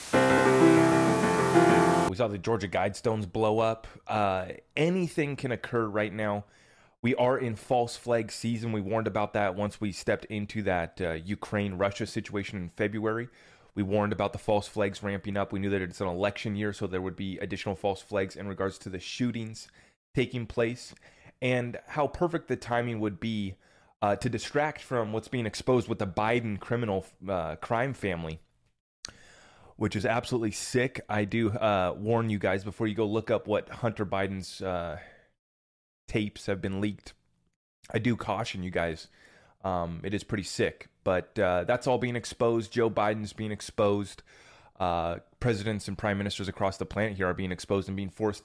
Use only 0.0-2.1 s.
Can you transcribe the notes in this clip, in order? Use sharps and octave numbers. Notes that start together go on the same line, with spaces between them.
C2 C4
C2
C4
C3
E3 E4
C2
C2
F2
F2
C3
E3 F4
F2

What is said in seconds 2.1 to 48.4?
We saw the Georgia Guidestones blow up. Uh, anything can occur right now we are in false flag season. We warned about that once we stepped into that uh, Ukraine Russia situation in February. We warned about the false flags ramping up. We knew that it's an election year, so there would be additional false flags in regards to the shootings taking place and how perfect the timing would be uh, to distract from what's being exposed with the Biden criminal uh, crime family which is absolutely sick. I do uh, warn you guys before you go look up what Hunter Biden's uh, tapes have been leaked. I do caution you guys. Um, it is pretty sick, but uh, that's all being exposed. Joe Biden's being exposed. Uh, presidents and prime ministers across the planet here are being exposed and being forced